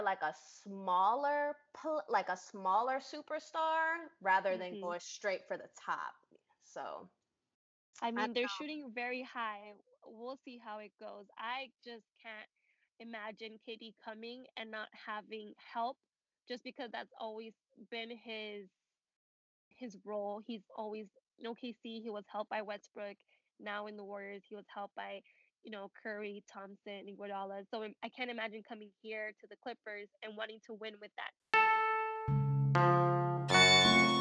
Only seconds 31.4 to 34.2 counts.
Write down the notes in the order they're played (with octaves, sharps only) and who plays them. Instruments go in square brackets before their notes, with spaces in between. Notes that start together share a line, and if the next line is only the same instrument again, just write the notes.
[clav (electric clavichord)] A4
[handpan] C#3 G#3
[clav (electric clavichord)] F3
[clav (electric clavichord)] F#2 F#4 [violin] A6 C#7
[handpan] A3 C4 F4 [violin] C#6